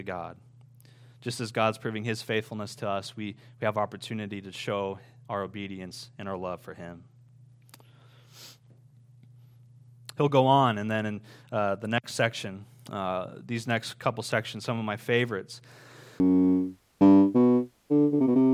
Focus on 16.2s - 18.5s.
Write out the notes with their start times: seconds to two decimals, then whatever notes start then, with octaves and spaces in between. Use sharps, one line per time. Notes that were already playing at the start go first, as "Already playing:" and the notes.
Already playing: F#2
17.01 G2
17.35 B2
17.90 D3
18.12 D3
18.20 C3
18.27 B2
18.35 C3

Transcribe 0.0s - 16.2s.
God. Just as God's proving his faithfulness to us, we, we have opportunity to show our obedience and our love for him. He'll go on, and then in uh, the next section, uh, these next couple sections, some of my favorites,